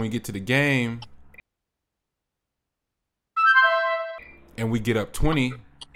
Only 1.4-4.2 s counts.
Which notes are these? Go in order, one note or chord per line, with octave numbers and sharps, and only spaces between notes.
E6
G6
C6
E5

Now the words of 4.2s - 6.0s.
and we get up twenty,